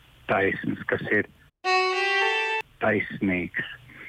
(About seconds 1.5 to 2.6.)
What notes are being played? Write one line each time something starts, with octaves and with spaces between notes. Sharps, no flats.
F#4
G4
A4